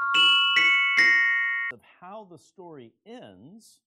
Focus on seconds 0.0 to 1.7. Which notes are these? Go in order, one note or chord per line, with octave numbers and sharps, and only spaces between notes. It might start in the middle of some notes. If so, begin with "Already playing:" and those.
Already playing: C#6 F6
E7 F#7
B6 C#7
A#6 C7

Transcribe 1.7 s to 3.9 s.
of how the story ends